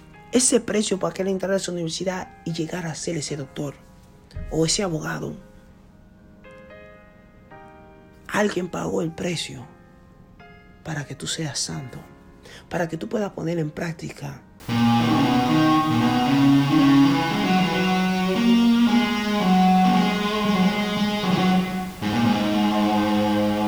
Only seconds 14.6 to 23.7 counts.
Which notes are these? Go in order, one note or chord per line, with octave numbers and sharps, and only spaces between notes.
A#2
E3
D#3
C#3
B2
D#3
A#2
B2
C#3
D#3
C#3
E3
G#3
F#3
E3
F#3
A#3
G#3
F#3
A#3
G#3
G#3
F#3
G#3
G#3
F#3
E3
F#3
G#2
A#2
G#2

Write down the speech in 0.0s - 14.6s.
ese precio para que él entrara a esa universidad y llegara a ser ese doctor o ese abogado. Alguien pagó el precio para que tú seas santo, para que tú puedas poner en práctica